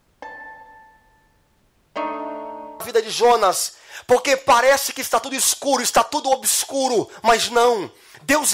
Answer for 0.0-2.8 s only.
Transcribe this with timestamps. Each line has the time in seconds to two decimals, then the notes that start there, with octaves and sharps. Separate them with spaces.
0.22 A5
1.96 A3 D4 D#4 C#6